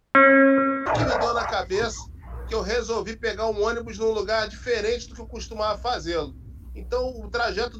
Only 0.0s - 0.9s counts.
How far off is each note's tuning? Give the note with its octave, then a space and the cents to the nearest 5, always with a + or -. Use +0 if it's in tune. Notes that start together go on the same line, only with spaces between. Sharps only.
C#4 -35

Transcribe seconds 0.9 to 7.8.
o que me deu na cabeça que eu resolvi pegar um ônibus num lugar diferente do que eu costumava fazê-lo. Então, o trajeto